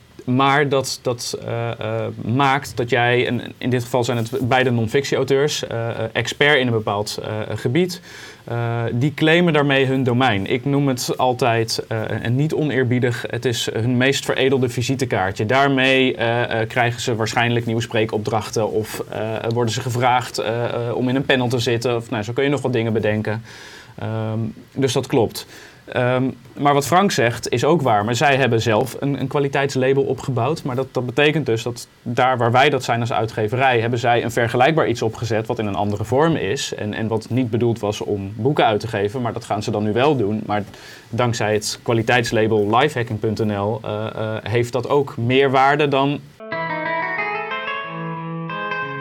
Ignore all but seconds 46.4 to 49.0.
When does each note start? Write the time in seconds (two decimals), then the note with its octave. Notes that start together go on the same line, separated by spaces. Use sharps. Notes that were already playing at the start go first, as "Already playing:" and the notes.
Already playing: A3
46.52 E3 E4
46.70 D#4
46.85 A3 E4
47.02 F#4
47.18 A3 G#4
47.35 A4
47.51 A3 C5
47.67 C#5
47.84 E3
48.17 E3
48.50 G#3 C5
48.71 C5
48.82 C#3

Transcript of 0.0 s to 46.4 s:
maar dat, dat eh, eh, maakt dat jij, en in dit geval zijn het beide non-fictie-auteurs, eh, expert in een bepaald gebied, die claimen daarmee hun domein. Ik noem het altijd, en niet oneerbiedig, het is hun meest veredelde visitekaartje. Daarmee krijgen ze waarschijnlijk nieuwe spreekopdrachten of worden ze gevraagd om in een panel te zitten. Of, nou, zo kun je nog wat dingen bedenken. Ehm, dus dat klopt. Ehm, maar wat Frank zegt is ook waar. Maar zij hebben zelf een, een kwaliteitslabel opgebouwd. Maar dat, dat betekent dus dat daar waar wij dat zijn als uitgeverij, hebben zij een vergelijkbaar iets opgezet wat in een andere vorm is. En, en wat niet bedoeld was om boeken uit te geven. Maar dat gaan ze dan nu wel doen. Maar dankzij het kwaliteitslabel lifehacking.nl eh, eh, heeft dat ook meer waarde dan